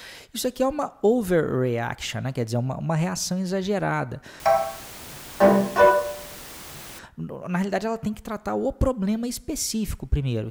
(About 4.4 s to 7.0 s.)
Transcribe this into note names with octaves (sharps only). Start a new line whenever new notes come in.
E5 G5 C#6
F2 C3 E3 F3 G3
F4 F#4 B4 D5